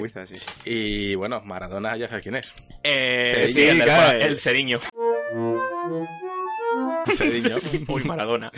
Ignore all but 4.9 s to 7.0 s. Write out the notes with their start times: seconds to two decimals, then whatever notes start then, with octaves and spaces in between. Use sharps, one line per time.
4.95 A#3
5.13 D5
5.28 A#2
5.54 C5
5.70 F4
5.86 E3
6.01 G#5
6.22 F#4
6.46 A5
6.60 A#4
6.73 C4
6.85 E4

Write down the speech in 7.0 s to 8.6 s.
Seriño. Uy, Maradona.